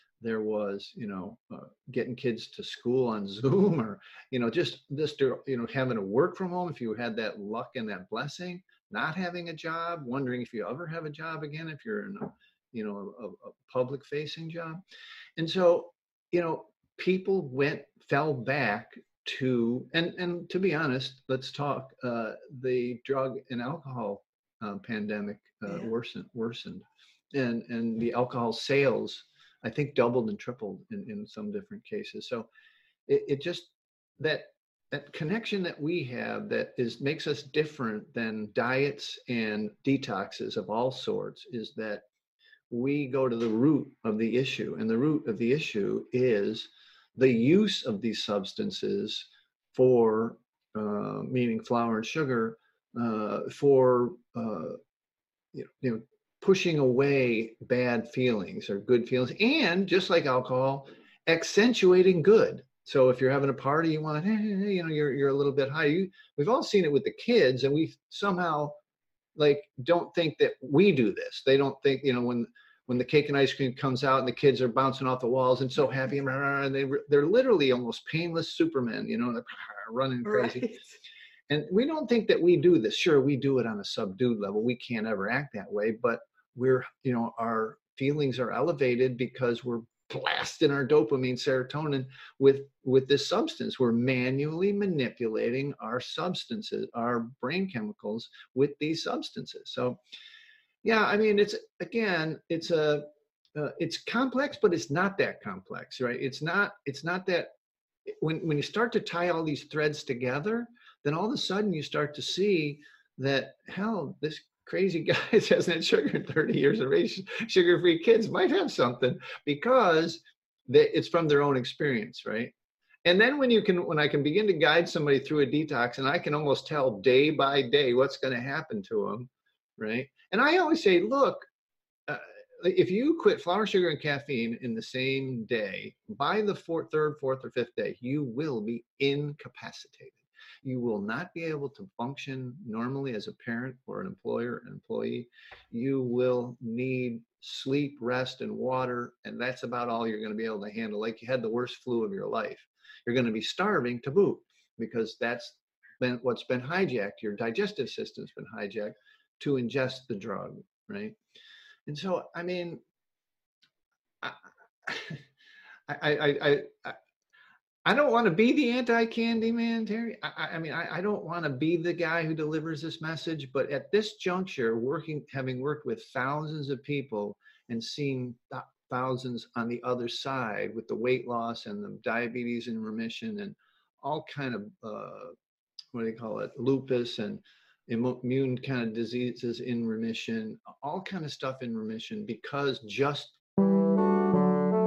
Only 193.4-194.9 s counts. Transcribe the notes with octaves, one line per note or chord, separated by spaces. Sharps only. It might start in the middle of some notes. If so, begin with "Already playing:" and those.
E3 G3
A3 D4 F#4
D3 F#3
A3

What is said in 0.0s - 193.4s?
There was, you know, uh, getting kids to school on Zoom or, you know, just, just, you know, having to work from home if you had that luck and that blessing, not having a job, wondering if you ever have a job again, if you're in a, you know, a, a public facing job. And so, you know, people went fell back to and and to be honest let's talk uh, the drug and alcohol uh, pandemic uh, yeah. worsened worsened. And and the alcohol sales i think doubled and tripled in, in some different cases. So it, it just that that connection that we have that is makes us different than diets and detoxes of all sorts is that we go to the root of the issue and the root of the issue is the use of these substances for, uh, meaning flour and sugar, uh, for uh, you, know, you know, pushing away bad feelings or good feelings, and just like alcohol, accentuating good. So if you're having a party, you want hey, you know, you're you're a little bit high. You, we've all seen it with the kids, and we somehow like don't think that we do this. They don't think, you know, when when the cake and ice cream comes out and the kids are bouncing off the walls and so mm-hmm. happy and they they're literally almost painless supermen you know they're running crazy. Right. and we don't think that we do this. Sure we do it on a subdued level. We can't ever act that way but we're you know our feelings are elevated because we're blasting our dopamine serotonin with with this substance. We're manually manipulating our substances our brain chemicals with these substances. So yeah i mean it's again it's a uh, it's complex but it's not that complex right? It's not it's not that when when you start to tie all these threads together then all of a sudden you start to see that hell this crazy guy hasn't had sugar in 30 years of age sugar free kids might have something because they, it's from their own experience right? And then when you can when i can begin to guide somebody through a detox and i can almost tell day by day what's going to happen to them right and i always say look uh, if you quit flour sugar and caffeine in the same day by the fourth third fourth or fifth day you will be incapacitated you will not be able to function normally as a parent or an employer, an employee. You will need sleep, rest, and water, and that's about all you're going to be able to handle. Like you had the worst flu of your life. You're going to be starving to boot because that's been what's been hijacked. Your digestive system's been hijacked to ingest the drug, right? And so, I mean, I, I, I, I, don't want to be the anti-candy man, Terry. I, I mean, I, don't want to be the guy who delivers this message. But at this juncture, working, having worked with thousands of people and seen th- thousands on the other side with the weight loss and the diabetes in remission and all kind of uh, what do you call it, lupus and immune kind of diseases in remission, all kind of stuff in remission because just